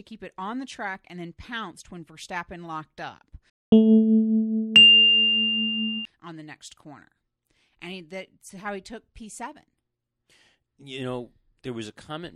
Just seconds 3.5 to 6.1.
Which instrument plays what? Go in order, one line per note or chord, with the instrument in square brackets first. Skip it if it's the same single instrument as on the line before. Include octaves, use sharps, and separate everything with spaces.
[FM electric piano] A3
[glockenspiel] F7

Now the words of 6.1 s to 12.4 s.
on the next corner. And he, that's how he took P7. You know, there was a comment